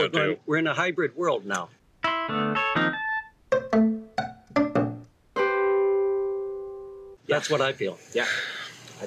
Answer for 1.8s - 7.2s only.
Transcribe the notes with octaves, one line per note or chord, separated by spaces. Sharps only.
E4 C6
D3 A3 B3
A4 C#5
D#3 F3 A#3 C4 D#4
A5
C5
A3
F#5
D4
A#1
G4 B4 C5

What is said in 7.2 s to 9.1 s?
That's what I feel. Yeah, I